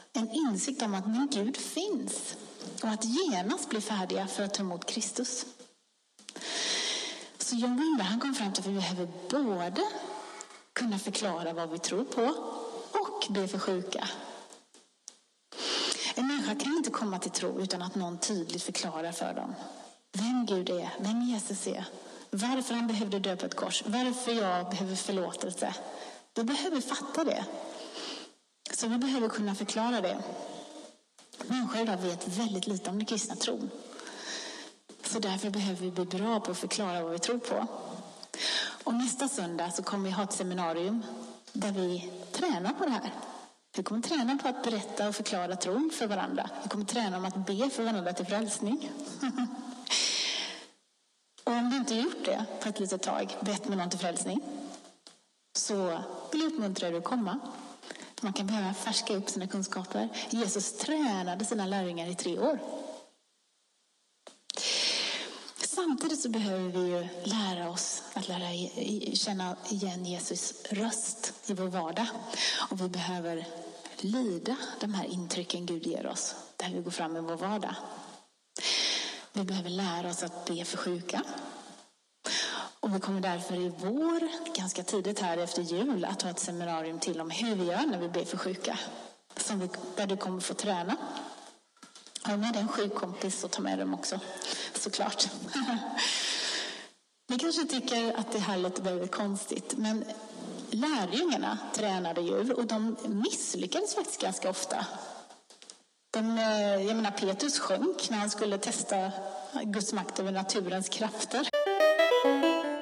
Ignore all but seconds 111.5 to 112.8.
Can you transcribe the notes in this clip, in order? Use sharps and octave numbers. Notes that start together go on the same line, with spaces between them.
D5
G4
D#5
E5
B4
C#4
E4
D4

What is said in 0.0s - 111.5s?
En insikt om att min Gud finns. Och att genast bli färdiga för att ta emot Kristus. Så John Wimber han kom fram till att vi behöver både kunna förklara vad vi tror på och be för sjuka. En människa kan inte komma till tro utan att någon tydligt förklarar för dem vem Gud är, vem Jesus är, varför han behövde dö på ett kors, varför jag behöver förlåtelse. Vi behöver fatta det. Så vi behöver kunna förklara det. Människor idag vet väldigt lite om den kristna tron. Så därför behöver vi bli bra på att förklara vad vi tror på. Och nästa söndag så kommer vi ha ett seminarium där vi tränar på det här. Vi kommer träna på att berätta och förklara tron för varandra. Vi kommer träna om att be för varandra till frälsning. och om du inte gjort det på ett litet tag, bett med någon till frälsning, så vill jag uppmuntra dig att komma. Man kan behöva färska upp sina kunskaper. Jesus tränade sina lärjungar i tre år. Samtidigt så behöver vi ju lära oss att lära känna igen Jesus röst i vår vardag. Och vi behöver lyda de här intrycken Gud ger oss där vi går fram i vår vardag. Vi behöver lära oss att be för sjuka. Och vi kommer därför i vår, ganska tidigt här efter jul, att ha ett seminarium till om hur vi gör när vi ber för sjuka. Som vi, där du kommer få träna. Har du med dig en sjuk kompis så ta med dem också, såklart. Ni kanske tycker att det här låter väldigt konstigt, men lärjungarna tränade djur och de misslyckades faktiskt ganska ofta. De, eh, jag menar, Petrus sjönk när han skulle testa Guds makt över naturens krafter.